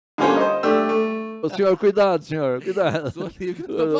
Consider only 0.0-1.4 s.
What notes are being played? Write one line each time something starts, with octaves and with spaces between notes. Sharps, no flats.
D3 G3 A#3 C#4 F4 C5
C5 D#5
A3 D4 G4 E6
A3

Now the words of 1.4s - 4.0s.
Senhor, cuidado, senhor. Cuidado. Sou livre.